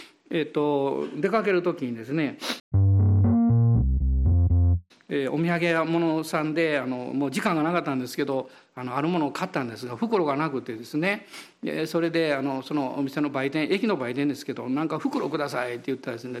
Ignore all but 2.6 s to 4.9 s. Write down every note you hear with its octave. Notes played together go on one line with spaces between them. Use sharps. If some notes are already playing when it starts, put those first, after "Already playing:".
G2
A#3
A#3
A#2
C2
C2
F2
F2